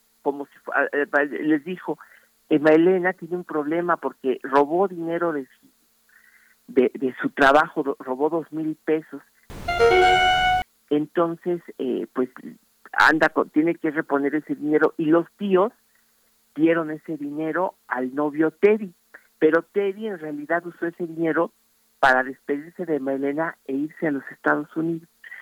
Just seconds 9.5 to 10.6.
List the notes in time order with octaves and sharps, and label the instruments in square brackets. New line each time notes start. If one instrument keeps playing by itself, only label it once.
[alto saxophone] F5
A#4
F#4
F#5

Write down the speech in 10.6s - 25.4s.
entonces eh, pues anda, tiene que reponer ese dinero y los tíos dieron ese dinero al novio Teddy, pero Teddy en realidad usó ese dinero para despedirse de Emma Elena e irse a los Estados Unidos.